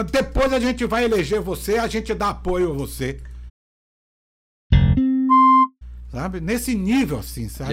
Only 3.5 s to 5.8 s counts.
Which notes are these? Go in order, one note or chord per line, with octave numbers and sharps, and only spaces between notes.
F1 D2 D3
C4
C6